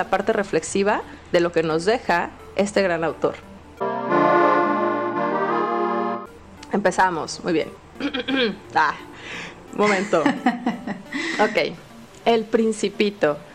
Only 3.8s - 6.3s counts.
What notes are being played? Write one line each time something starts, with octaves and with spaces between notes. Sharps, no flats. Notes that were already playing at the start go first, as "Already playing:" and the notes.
Already playing: C3 G3 A#3
D3 F3 G#3 D4 F4
A#2 G#3
D#3 G3 A#3 D4 F4
D#4 G4
F4 G#4
A#2 G3 A#3